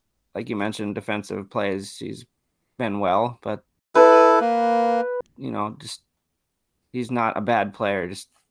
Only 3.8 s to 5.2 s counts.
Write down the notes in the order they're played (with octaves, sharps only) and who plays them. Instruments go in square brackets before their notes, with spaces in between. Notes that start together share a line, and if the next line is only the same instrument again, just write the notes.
[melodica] E4 A4 [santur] B4
[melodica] A#3